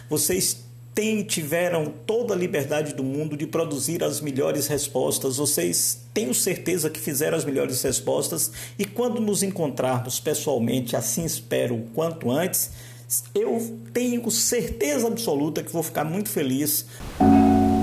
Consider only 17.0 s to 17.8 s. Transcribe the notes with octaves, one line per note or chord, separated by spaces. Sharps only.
F#2 F#3 A3 F#5
F#5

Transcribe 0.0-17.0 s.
Vocês tiveram toda a liberdade do mundo de produzir as melhores respostas. Vocês tenho certeza que fizeram as melhores respostas e quando nos encontrarmos pessoalmente, assim espero o quanto antes eu tenho certeza absoluta que vou ficar muito feliz